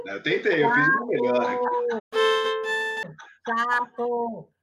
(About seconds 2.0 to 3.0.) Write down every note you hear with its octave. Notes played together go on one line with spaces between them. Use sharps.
A4 C5
A5